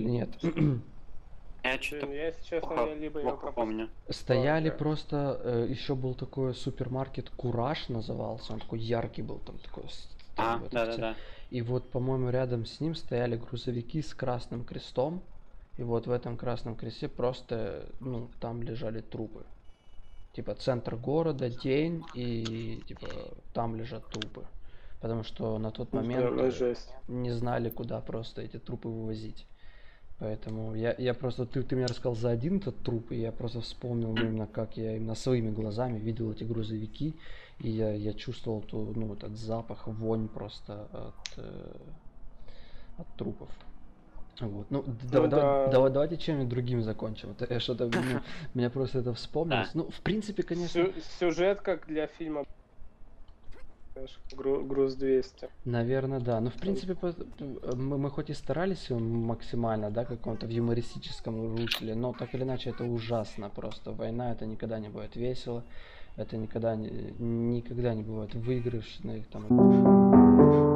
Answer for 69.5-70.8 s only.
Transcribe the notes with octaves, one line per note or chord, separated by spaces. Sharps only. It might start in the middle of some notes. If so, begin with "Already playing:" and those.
Already playing: B2
G3
G3
E2
D3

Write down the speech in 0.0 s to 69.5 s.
или нет? Я что-то я, если честно, плохо, я либо ее плохо пропустил. помню. Стояли Ладно. просто, еще был такой супермаркет Кураж назывался, он такой яркий был, там такой А, в этом да-да-да. И вот, по-моему, рядом с ним стояли грузовики с красным крестом. И вот в этом красном кресте просто, ну, там лежали трупы. Типа центр города, день, и типа там лежат трупы. Потому что на тот момент Да, жесть. не знали, куда просто эти трупы вывозить. Поэтому я, я просто, ты, ты мне рассказал за один этот труп, и я просто вспомнил именно, как я именно своими глазами видел эти грузовики, и я, я чувствовал ту, ну, этот запах, вонь просто от, э, от трупов. Вот. Ну, д- давай, да. давай- давай- давайте чем-нибудь другим закончим. Это я что-то, ну, меня просто это вспомнилось. Ну, в принципе, конечно, Сю- сюжет как для фильма Гру- Груз 200. Наверное, да. Но в принципе мы, мы хоть и старались максимально, да, каком-то в юмористическом русле, но так или иначе это ужасно просто. Война это никогда не будет весело, это никогда не, никогда не бывает выигрышных там